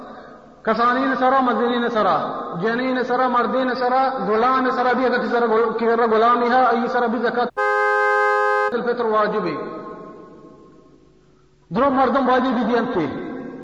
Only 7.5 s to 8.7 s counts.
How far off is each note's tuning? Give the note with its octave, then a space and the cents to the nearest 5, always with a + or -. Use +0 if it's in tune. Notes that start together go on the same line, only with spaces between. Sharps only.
G#4 +0 C5 -10